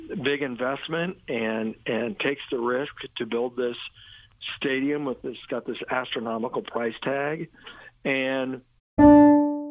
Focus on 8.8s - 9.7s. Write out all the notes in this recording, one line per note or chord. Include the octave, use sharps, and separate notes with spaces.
D4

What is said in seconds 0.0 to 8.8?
big investment and and takes the risk to build this stadium with this got this astronomical price tag, and